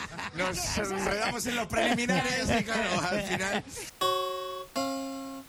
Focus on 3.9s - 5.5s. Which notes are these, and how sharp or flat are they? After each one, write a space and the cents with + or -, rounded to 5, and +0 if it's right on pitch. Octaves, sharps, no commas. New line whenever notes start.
F#4 +15 C#5 -25
C#4 -45 F5 +0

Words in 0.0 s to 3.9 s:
nos enredamos en los preliminares y claro, al final.